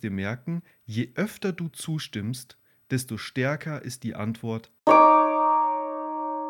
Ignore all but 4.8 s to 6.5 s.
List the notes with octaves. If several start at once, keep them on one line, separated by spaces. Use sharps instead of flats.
D#4 C#5 D6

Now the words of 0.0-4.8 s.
dir merken, je öfter du zustimmst, desto stärker ist die Antwort